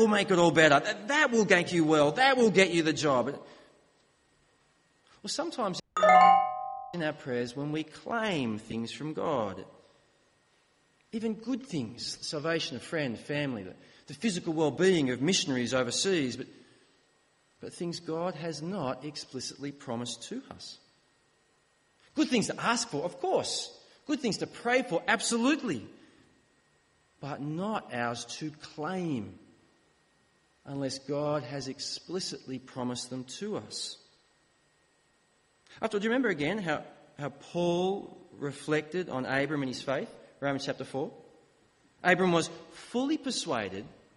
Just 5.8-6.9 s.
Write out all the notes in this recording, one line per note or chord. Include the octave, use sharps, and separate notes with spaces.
D#6
D#5
F#5
C6
G5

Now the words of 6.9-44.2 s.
in our prayers, when we claim things from God, even good things, salvation of friend, family, the, the physical well-being of missionaries overseas, but but things God has not explicitly promised to us. Good things to ask for, of course. Good things to pray for, absolutely. But not ours to claim unless God has explicitly promised them to us. After all, do you remember again how, how Paul reflected on Abram and his faith? Romans chapter 4. Abram was fully persuaded